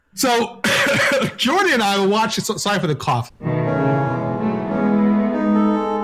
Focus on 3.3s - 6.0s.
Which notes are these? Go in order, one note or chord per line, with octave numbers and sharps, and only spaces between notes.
B2 D#3 A3
C#4
C#3
E3
B2 G#3
G#2
F#3 A3
E3
G#3 B3 C#4
E4
A3
D#4
A4
G#3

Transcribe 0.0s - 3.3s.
So Jordan and I will watch. So, sorry for the cough.